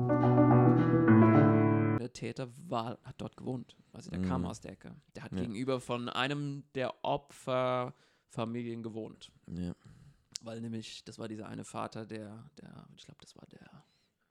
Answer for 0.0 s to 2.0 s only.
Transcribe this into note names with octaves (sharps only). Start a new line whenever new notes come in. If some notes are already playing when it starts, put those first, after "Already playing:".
Already playing: B2
D4
B2
D4
B2
E3
E3
E3
A2
E4
D3